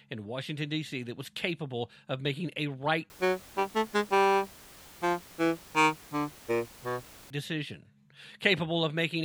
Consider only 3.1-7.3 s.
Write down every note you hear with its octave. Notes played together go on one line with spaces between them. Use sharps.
F#3
G3
A3
G#3
G3
F3
E3
D#3
D3
A#2
B2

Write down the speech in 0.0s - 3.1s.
in Washington, D.C. that was capable of making a right